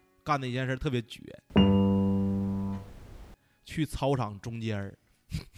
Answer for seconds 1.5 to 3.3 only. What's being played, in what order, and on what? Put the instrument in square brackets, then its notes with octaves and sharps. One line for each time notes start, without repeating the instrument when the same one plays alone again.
[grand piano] G2 F7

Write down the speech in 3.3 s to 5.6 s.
去操场中间儿，